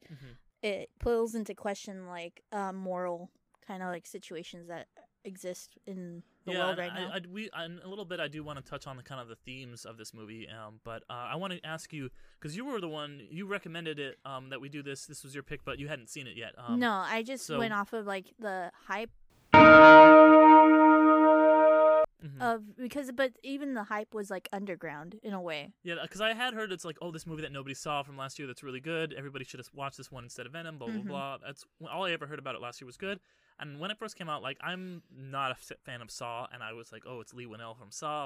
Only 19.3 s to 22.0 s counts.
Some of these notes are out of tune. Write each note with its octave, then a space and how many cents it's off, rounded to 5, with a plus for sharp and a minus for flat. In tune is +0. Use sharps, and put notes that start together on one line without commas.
D#4 +0 A#4 +10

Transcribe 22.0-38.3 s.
mhm. of because but even the hype was like underground in a way. Yeah, because I had heard it's like, oh, this movie that nobody saw from last year that's really good. Everybody should have watched this one instead of Venom. Blah blah Mhm. blah. That's all I ever heard about it last year was good. And when it first came out, like I'm not a fan of Saw, and I was like, oh, it's Lee Winnell from Saw.